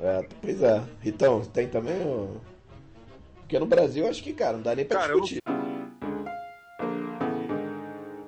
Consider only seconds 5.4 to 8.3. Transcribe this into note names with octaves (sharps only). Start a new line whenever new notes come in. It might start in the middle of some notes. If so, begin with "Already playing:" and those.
C#3 G3 B3 E4 F4
C#2 D3 G#4
F5
A#1 D3 A#3
A2 C#3 E3 A3 B3
G#2 D3 D#3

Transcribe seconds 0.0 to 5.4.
É, pois é. Então, tem também? Ou... Porque no Brasil, acho que, cara, não dá nem pra cara, discutir.